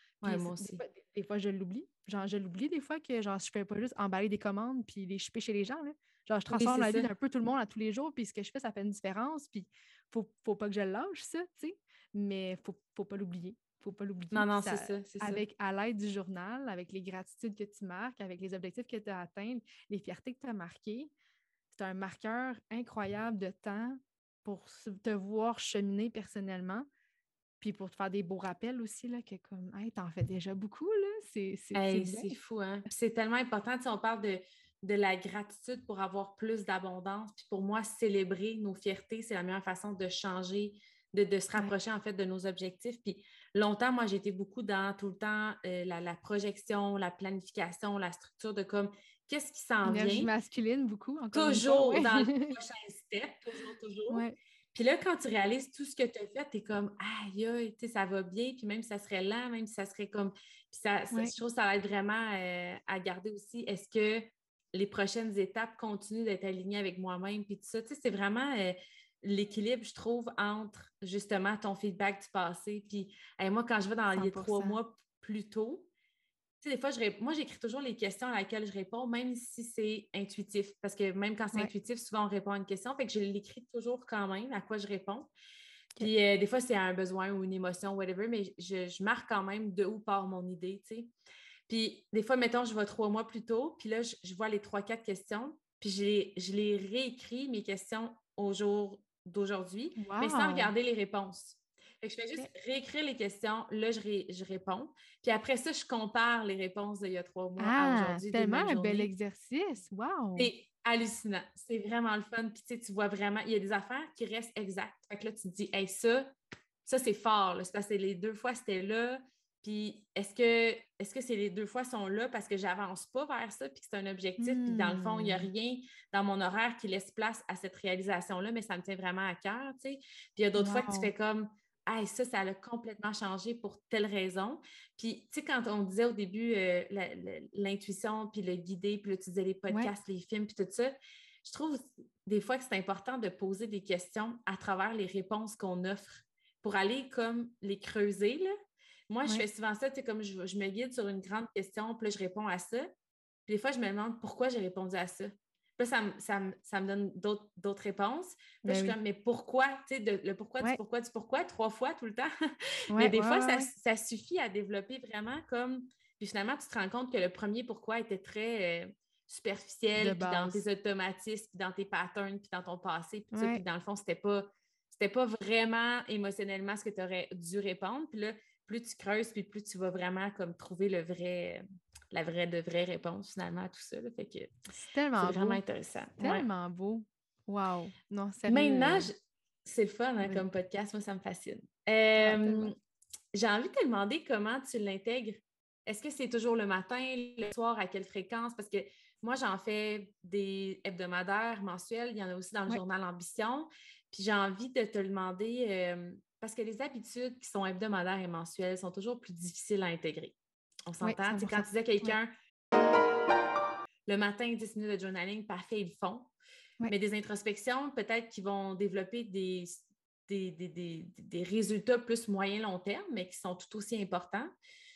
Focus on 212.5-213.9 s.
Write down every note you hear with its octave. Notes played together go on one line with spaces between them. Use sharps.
G#3 A#3 D#4 F#4 D#5
A#4 B5
F4 D5 G5 A#5
D6